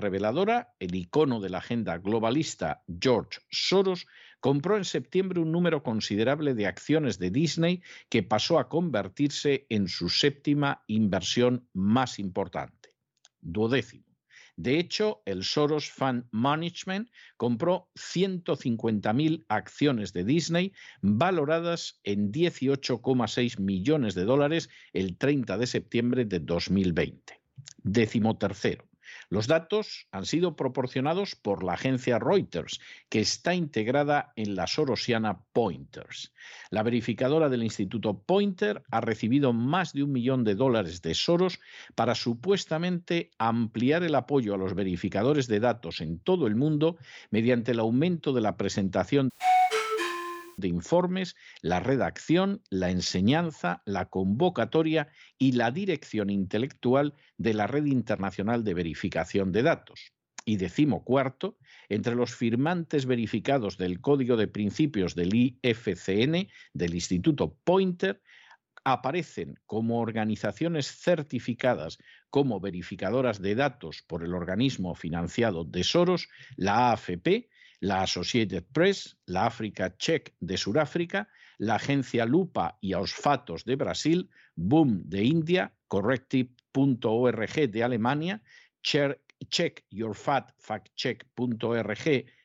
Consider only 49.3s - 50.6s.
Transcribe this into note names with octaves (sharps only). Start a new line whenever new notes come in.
F#5
A4
F4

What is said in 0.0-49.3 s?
reveladora, el icono de la agenda globalista George Soros compró en septiembre un número considerable de acciones de Disney que pasó a convertirse en su séptima inversión más importante. Duodécimo. De hecho, el Soros Fund Management compró 150.000 acciones de Disney valoradas en 18,6 millones de dólares el 30 de septiembre de 2020. Décimo tercero. Los datos han sido proporcionados por la agencia Reuters, que está integrada en la sorosiana Pointers. La verificadora del Instituto Pointer ha recibido más de un millón de dólares de Soros para supuestamente ampliar el apoyo a los verificadores de datos en todo el mundo mediante el aumento de la presentación